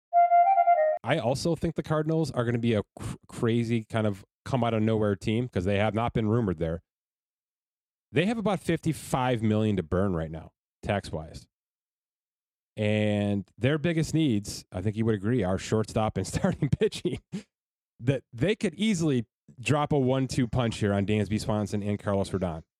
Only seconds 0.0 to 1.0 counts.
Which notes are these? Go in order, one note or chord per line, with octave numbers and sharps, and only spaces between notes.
F5
F5
G5
F5
F5
D#5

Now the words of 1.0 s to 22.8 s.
I also think the Cardinals are going to be a cr- crazy kind of come out of nowhere team because they have not been rumored there. They have about 55 million to burn right now, tax wise. And their biggest needs, I think you would agree, are shortstop and starting pitching. that they could easily drop a one-two punch here on Dansby Swanson and Carlos Rodon